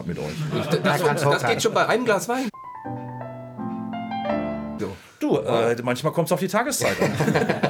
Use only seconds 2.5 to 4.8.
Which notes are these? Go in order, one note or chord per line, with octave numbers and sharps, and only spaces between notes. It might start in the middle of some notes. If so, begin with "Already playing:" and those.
C6
B5
A5
B2 B3 D4 G5
A5
A5
E5
A2 F3 C4
F5
G5
D5
D2 D3 F3 E5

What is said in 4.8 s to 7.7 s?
du. Du, äh, manchmal kommt es auf die Tageszeit an.